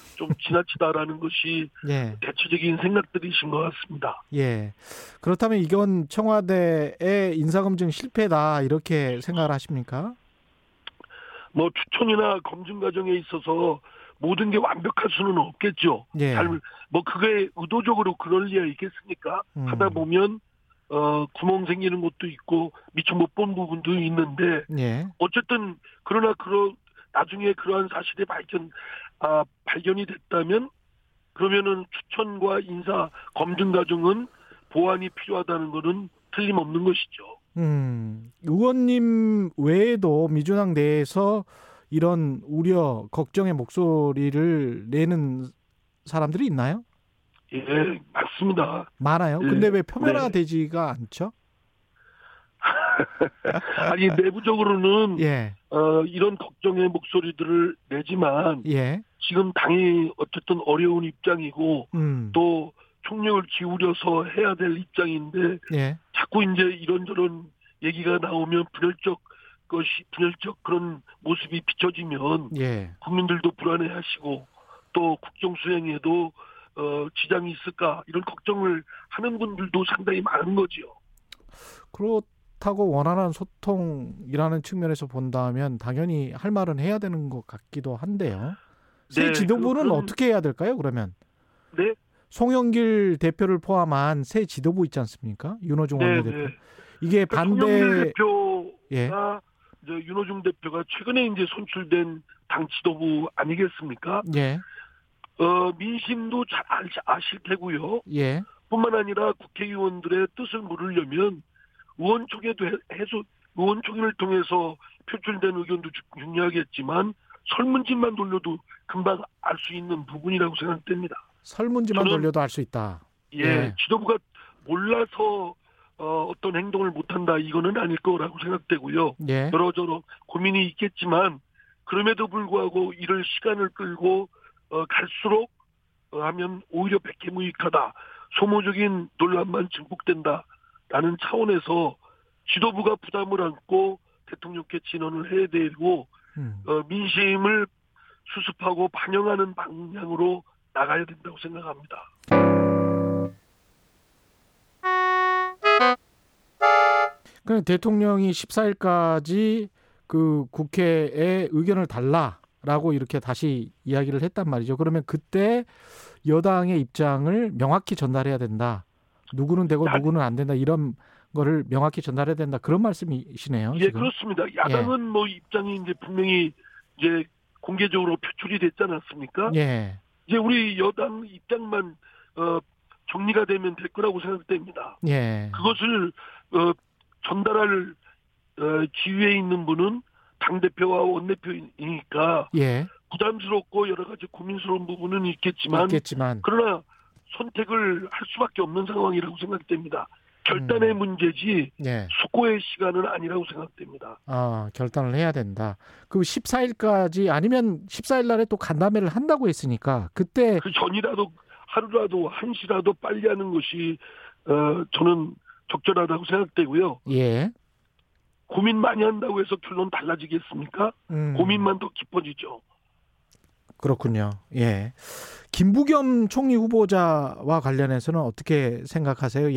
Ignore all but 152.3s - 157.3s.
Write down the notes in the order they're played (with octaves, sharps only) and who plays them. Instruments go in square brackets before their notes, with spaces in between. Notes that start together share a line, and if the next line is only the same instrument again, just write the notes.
[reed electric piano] G#2 F3 C#4 B4 D5 D6
[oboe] F#4
[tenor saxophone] G#4 [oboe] E5
[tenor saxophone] B3 [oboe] C5
[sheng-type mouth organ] G#4 A4 D5 F5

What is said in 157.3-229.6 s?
그 대통령이 14일까지 그 국회에 의견을 달라라고 이렇게 다시 이야기를 했단 말이죠. 그러면 그때 여당의 입장을 명확히 전달해야 된다. 누구는 되고 야- 누구는 안 된다. 이런 거를 명확히 전달해야 된다. 그런 말씀이시네요. 예, 지금. 그렇습니다. 야당은 뭐 입장이 이제 분명히 이제 공개적으로 표출이 됐지 않았습니까? 예. 이제 우리 여당 입장만 어 정리가 되면 될 거라고 생각됩니다. 예. 그것을 어 전달할 어 기회에 있는 분은 당 대표와 원 대표이니까 예. 부담스럽고 여러 가지 고민스러운 부분은 있겠지만 있겠지만 그러나 선택을 할 수밖에 없는 상황이라고 생각됩니다. 결단의 음. 문제지 예. 숙고의 시간은 아니라고 생각됩니다. 아, 결단을 해야 된다. 그 14일까지 아니면 14일 날에 또 간담회를 한다고 했으니까 그때 그 전이라도 하루라도 한시라도 빨리 하는 것이 어 저는 적절하다고 생각되고요. 예. 고민 많이 한다고 해서 결론 달라지겠습니까? 음. 고민만 더 깊어지죠. 그렇군요. 예. 김부겸 총리 후보자와 관련해서는 어떻게 생각하세요?